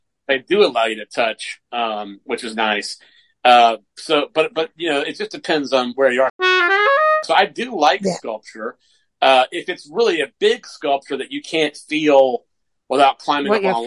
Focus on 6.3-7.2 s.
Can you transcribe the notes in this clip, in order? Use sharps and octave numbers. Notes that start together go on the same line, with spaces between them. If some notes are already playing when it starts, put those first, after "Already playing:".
F#4
F4
G4
G#4
C#5
D#5